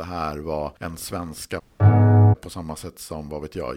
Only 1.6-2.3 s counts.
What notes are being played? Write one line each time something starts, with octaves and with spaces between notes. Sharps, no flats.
G#2 G#3 B3